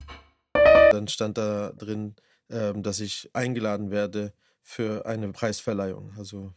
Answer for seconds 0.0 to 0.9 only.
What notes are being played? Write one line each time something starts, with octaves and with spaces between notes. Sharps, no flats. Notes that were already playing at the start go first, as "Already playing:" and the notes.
D5
D#5
D5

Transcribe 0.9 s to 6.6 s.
dann stand da drin, ähm, dass ich eingeladen werde für eine Preisverleihung, also